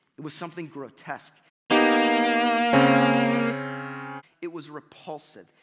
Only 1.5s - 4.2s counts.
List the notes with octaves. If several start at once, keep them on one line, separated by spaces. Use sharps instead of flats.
A#3 B3 D#4 G4
C#3 C4 C#4